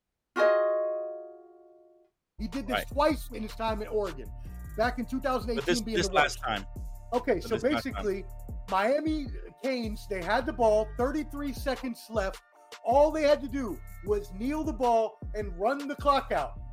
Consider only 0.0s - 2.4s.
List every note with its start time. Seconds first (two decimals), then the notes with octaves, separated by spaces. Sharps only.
0.36 F4 F#4 G#4 D#5